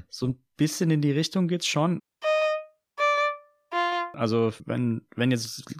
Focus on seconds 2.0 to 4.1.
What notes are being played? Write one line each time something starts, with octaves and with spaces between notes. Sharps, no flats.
D#5
D5
F4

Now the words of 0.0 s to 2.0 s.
so ein bisschen in die Richtung geht's schon.